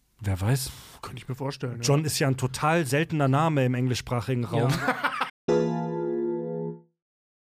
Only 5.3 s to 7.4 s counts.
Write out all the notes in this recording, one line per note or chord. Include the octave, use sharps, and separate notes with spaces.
E3 A#3 F4 G#4 B4 A5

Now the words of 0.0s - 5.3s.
Wer weiß? Könnte ich mir vorstellen. John ist ja ein total seltener Name im englischsprachigen Raum.